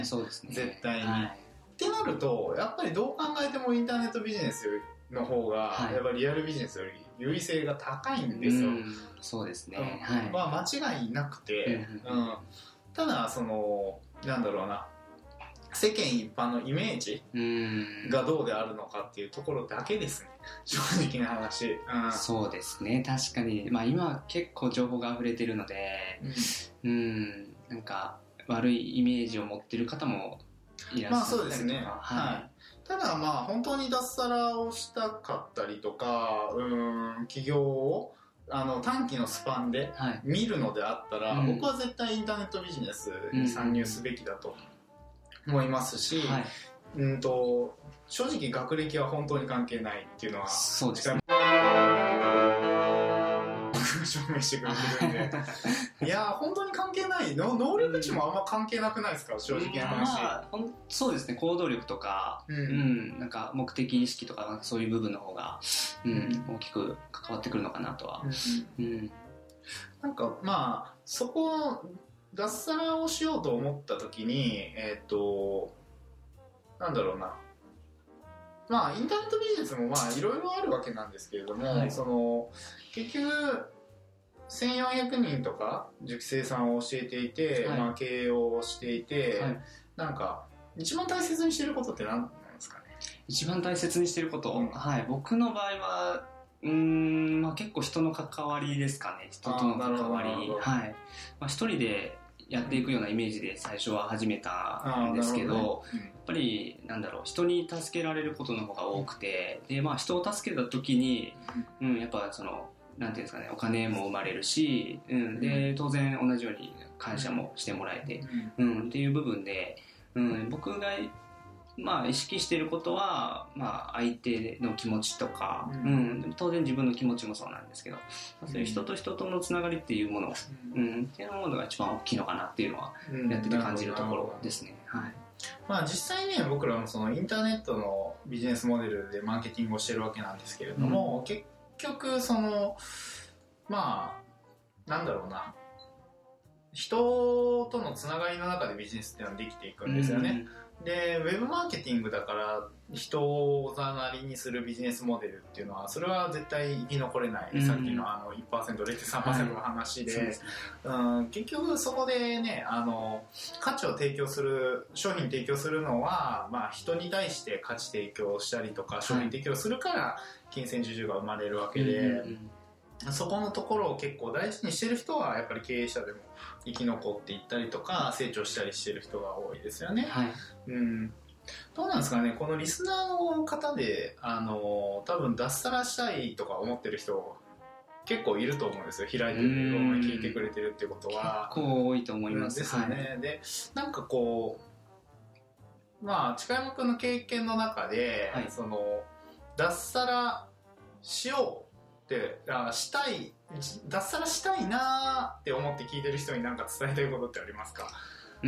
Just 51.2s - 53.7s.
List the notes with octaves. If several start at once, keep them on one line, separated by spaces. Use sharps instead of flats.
E3 C5
B4
E3
E4
A2 C4
E3 A3
E3
G3
A2
A2
A2
A2
E3
A2
E3
E3
A2
A2
B2